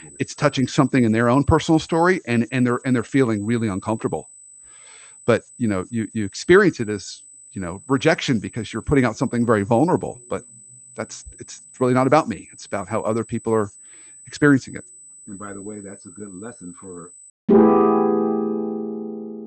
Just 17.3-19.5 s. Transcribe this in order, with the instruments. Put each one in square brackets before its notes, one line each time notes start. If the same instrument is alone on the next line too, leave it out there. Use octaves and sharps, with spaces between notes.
[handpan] A3 B3 E4 G4 G#4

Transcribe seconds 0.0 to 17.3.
It's touching something in their own personal story and and they're and they're feeling really uncomfortable. But you know, you you experience it as, you know, rejection because you're putting out something very vulnerable, but that's it's really not about me. It's about how other people are experiencing it. And by the way, that's a good lesson for